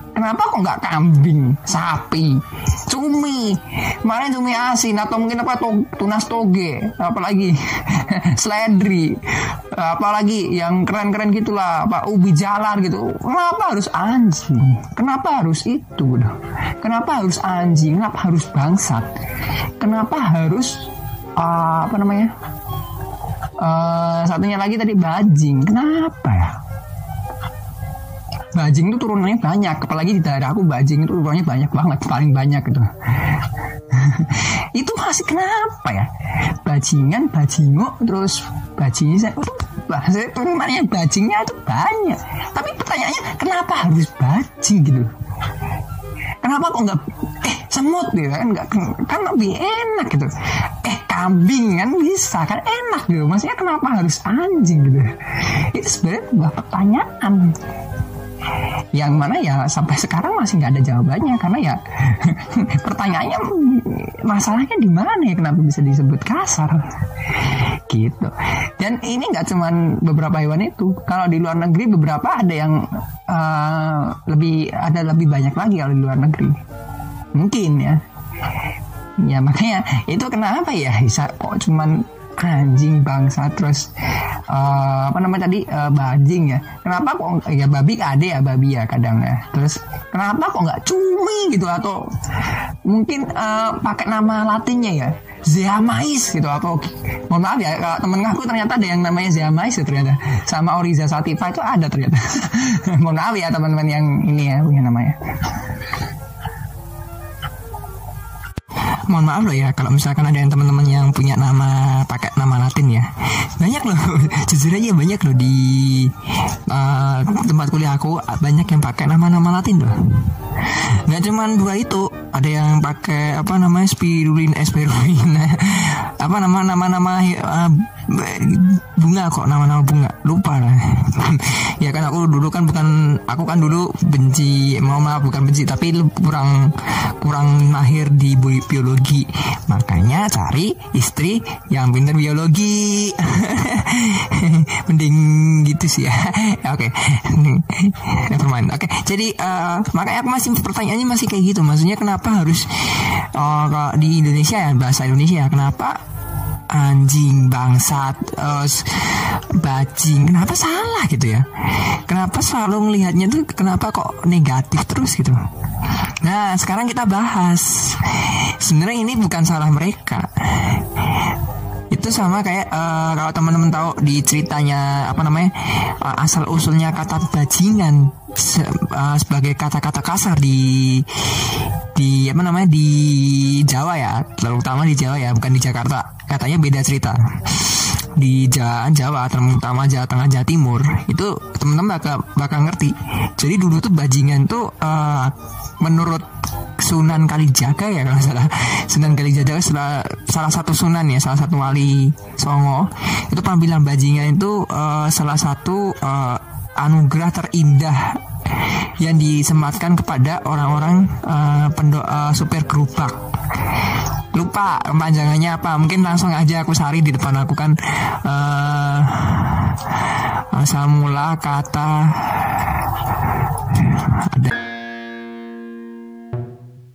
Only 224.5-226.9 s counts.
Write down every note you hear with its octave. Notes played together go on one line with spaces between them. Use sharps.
A#3 F4 G#6
B2